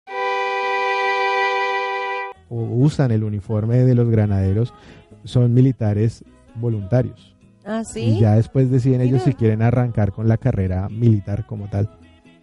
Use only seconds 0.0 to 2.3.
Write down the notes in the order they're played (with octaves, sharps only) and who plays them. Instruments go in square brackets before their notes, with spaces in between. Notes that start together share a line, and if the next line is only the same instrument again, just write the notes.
[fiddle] G4 B4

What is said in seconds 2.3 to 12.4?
o usan el uniforme de los granaderos son militares voluntarios. Ah, sí. Y ya después deciden ellos si quieren arrancar con la carrera militar como tal.